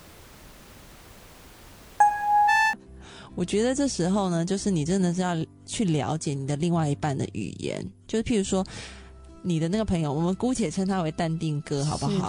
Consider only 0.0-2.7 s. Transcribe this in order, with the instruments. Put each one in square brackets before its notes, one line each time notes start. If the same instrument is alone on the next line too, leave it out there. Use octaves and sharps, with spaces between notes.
[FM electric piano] G#5
[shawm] A5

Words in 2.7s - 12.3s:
我觉得这时候呢，就是你真的是要去了解你的另外一半的语言，就是譬如说。你的那个朋友，我们姑且称他为淡定哥，好不好？